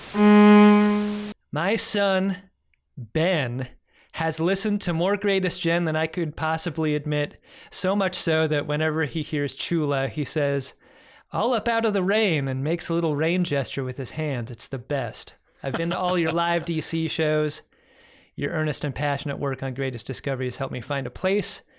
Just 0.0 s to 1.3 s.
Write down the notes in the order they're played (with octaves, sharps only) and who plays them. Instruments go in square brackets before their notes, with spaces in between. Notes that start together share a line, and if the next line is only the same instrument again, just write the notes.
[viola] G#3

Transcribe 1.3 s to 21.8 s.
My son, Ben, has listened to more Greatest Gen than I could possibly admit, so much so that whenever he hears Chula, he says, All up out of the rain, and makes a little rain gesture with his hand. It's the best. I've been to all your live DC shows. Your earnest and passionate work on Greatest Discovery has helped me find a place